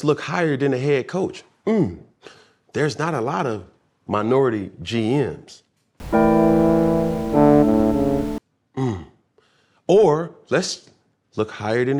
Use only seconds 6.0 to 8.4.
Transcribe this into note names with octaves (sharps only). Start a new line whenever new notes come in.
E3 A3 E4 A#4 D5 G5
D3 A3 D4 A4
A2
C#3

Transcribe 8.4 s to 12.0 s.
Mm. Or let's look higher than